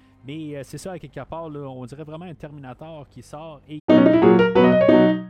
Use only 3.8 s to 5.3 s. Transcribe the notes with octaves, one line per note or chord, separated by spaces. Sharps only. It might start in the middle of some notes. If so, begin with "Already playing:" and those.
B2 F#3 D#4
C#4
D#4
E4
A#2 F#3 G#4
A#4
B2 F#3 B4 D#5
D#5
C#5
B2 F#3 D#4